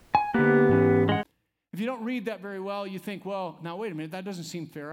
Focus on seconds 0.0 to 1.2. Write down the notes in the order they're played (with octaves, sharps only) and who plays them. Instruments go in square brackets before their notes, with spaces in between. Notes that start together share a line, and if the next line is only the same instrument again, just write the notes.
[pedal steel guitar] G#5
[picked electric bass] D3 A#3 [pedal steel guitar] B3 G4 F#6
[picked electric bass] G#2 E3 C#4
[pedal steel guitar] G#3 F#5